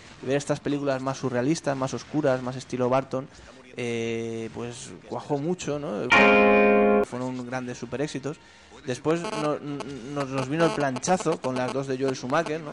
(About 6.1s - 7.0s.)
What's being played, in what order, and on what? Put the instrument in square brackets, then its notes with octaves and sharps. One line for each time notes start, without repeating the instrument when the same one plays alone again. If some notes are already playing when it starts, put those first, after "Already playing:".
[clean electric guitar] G#3 C4 C#4 F4 A#4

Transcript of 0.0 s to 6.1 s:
ver estas películas más surrealistas, más oscuras, más estilo Barton, eh, pues cuajó mucho, ¿no?